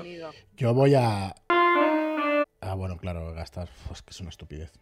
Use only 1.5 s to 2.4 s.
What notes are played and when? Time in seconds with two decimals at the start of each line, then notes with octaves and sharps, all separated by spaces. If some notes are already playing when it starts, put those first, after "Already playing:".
Already playing: F4
1.75 D4
1.80 D#4
2.18 D4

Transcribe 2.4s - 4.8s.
Ah, bueno, claro, gastar. Pues que es una estupidez.